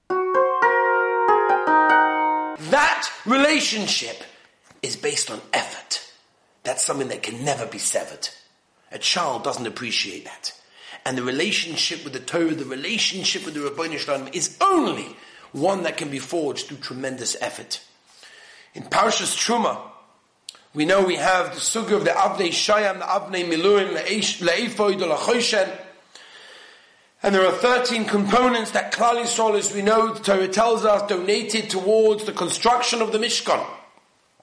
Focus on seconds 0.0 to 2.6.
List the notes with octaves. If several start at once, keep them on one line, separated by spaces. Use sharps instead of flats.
F#4
C5
A#4
G#4
G5
D#4
F#5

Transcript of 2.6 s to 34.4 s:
That relationship is based on effort. That's something that can never be severed. A child doesn't appreciate that. And the relationship with the Torah, the relationship with the Rabbi Shalom is only one that can be forged through tremendous effort. In Parshas Truma, we know we have the suga of the Avnei Shoham, the Avnei Miluim, Le'efoid, Le'choshen, and there are 13 components that Klal Yisrael, as we know, the Torah tells us, donated towards the construction of the Mishkan.